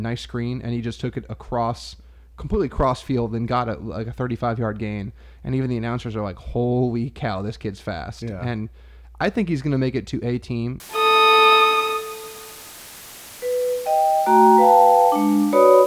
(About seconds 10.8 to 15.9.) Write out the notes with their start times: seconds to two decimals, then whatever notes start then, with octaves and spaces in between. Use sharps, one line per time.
10.94 A4 D#6
13.42 B4
13.86 D#5 G5
14.26 A3 F#4 G5 A#5
14.58 B4 F5 G5 A5
15.12 G#3 D4
15.53 F#4 B4 C#5 D5 B5 D#6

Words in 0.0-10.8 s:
nice screen and he just took it across, completely cross field and got it like a 35 yard gain, and even the announcers are like, "Holy cow, this kid's fast!" Yeah. And I think he's going to make it to a team.